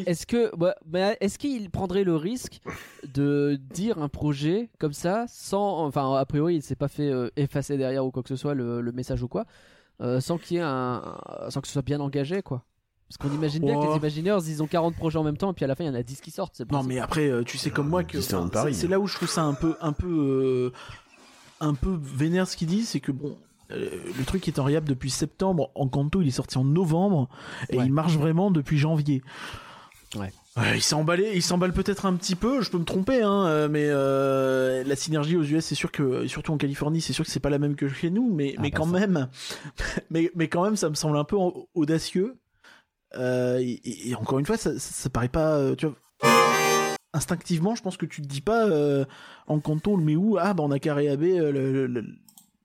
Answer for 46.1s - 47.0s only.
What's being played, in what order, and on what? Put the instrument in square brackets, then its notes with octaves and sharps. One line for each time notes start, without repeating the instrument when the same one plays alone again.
[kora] D#3 A#3 F#4 [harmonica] G#4 C5 D5
[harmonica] G4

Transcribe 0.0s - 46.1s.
est-ce que, ouais, mais est-ce qu'il prendrait le risque de dire un projet comme ça sans, enfin, a priori, il s'est pas fait euh, effacer derrière ou quoi que ce soit le, le message ou quoi, euh, sans qu'il y ait un, sans que ce soit bien engagé, quoi? Parce qu'on imagine bien que Oh. les Imagineers, ils ont 40 projets en même temps, et puis à la fin, il y en a 10 qui sortent. Non, possible. mais après, euh, tu sais comme moi que c'est c'est là où je trouve ça un peu, un peu, euh, un peu vénère ce qu'ils disent, c'est que bon. euh, Le truc est en réhab depuis septembre. En Kanto, il est sorti en novembre et Ouais. il marche vraiment depuis janvier. Ouais. il s'est emballé, il s'emballe peut-être un petit peu. Je peux me tromper, hein, euh, mais euh, la synergie aux US, c'est sûr que, surtout en Californie, c'est sûr que c'est pas la même que chez nous, mais Ah, mais bah quand ça. même, mais mais quand même, ça me semble un peu au- audacieux. Euh, et, encore une fois, ça, ça, ça paraît pas, euh, tu vois,